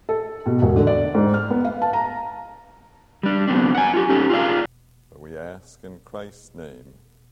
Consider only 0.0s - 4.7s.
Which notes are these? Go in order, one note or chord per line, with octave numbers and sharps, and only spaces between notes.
A4
B2
E1
D3
D5
G#2
F6
B3
F5
A5
A#5
G3 D4
F#3 B3 C4 D4
F#5 G#5
F4 G4
C#4 D#4 G4 A4
F4 G#4 D5 F5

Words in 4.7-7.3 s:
But we ask in Christ's name,